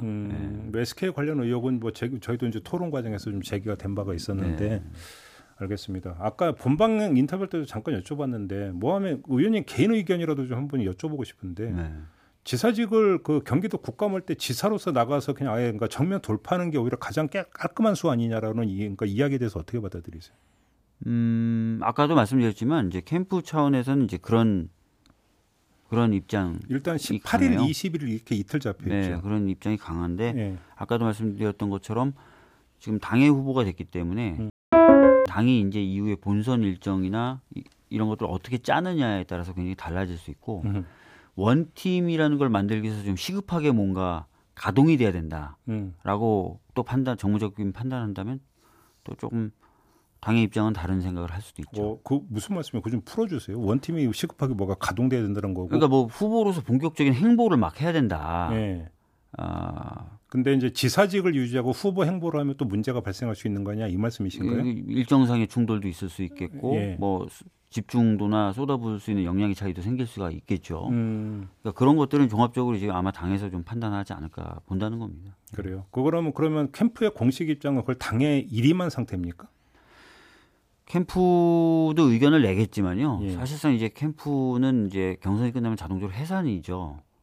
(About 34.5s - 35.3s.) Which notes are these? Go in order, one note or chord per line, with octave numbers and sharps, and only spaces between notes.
E4
C#4
C5